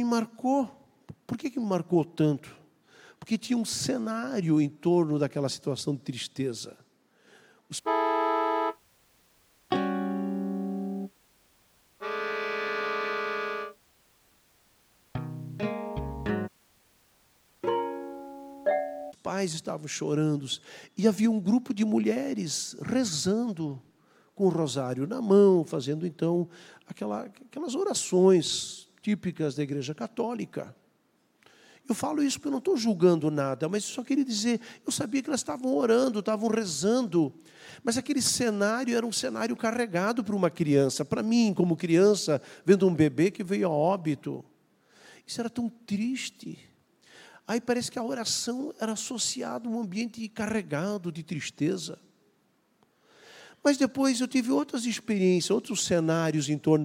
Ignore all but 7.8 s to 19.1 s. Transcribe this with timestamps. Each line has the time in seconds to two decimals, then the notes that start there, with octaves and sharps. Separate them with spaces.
7.86 E4 G#4 A4
9.72 G3 C#4 F#4
12.02 G#3 A3 D5
15.15 B2 D#3
15.60 G#3 A#3
15.96 C2 C#3
16.26 G#2 F#3
17.64 C#4 F4 A#4 C6
18.66 D5 E5 F#5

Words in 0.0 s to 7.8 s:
marcou. Por que, que me marcou tanto? Porque tinha um cenário em torno daquela situação de tristeza. Os